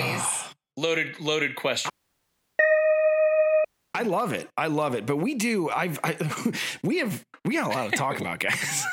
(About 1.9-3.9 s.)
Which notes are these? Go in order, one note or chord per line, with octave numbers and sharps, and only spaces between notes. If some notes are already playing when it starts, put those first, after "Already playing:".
D#5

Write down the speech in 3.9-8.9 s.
I love it. I love it. But we do. I've. I, we have. We got a lot to talk about, guys.